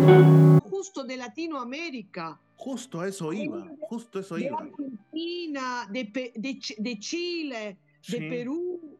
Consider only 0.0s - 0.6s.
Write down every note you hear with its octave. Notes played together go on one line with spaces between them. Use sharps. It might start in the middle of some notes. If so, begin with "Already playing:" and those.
Already playing: D#3 F#3 C#4
F#4